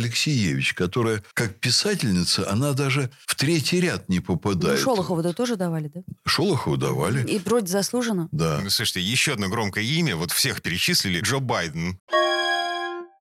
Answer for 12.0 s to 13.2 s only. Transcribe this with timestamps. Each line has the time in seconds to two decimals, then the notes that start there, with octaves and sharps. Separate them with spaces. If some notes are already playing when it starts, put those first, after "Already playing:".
12.13 F4 D#5 G5 C#6 G#6 A#6